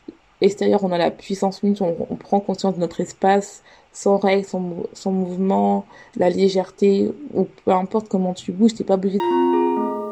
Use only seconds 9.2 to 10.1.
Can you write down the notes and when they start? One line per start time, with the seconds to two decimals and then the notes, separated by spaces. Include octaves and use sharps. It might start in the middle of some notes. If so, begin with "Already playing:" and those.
Already playing: F4 A#5
9.31 C4
9.53 G#4
9.77 A3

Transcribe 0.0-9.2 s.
l'extérieur, on a la puissance féminine, on prend conscience de notre espace, sans règles, sans, mouvement, la légèreté, ou peu importe comment tu bouges, t'es pas obligé